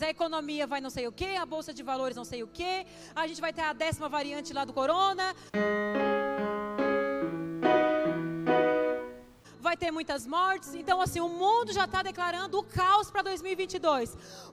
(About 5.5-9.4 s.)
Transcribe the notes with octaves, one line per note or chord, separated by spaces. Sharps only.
G#3
C#4 G#4
G#3
C#4 G#4
E3
B3 D#4 F#4 B4
E3
B3 D#4 F#4 B4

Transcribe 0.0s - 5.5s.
A economia vai não sei o quê, a bolsa de valores não sei o quê. A gente vai ter a décima variante lá do corona,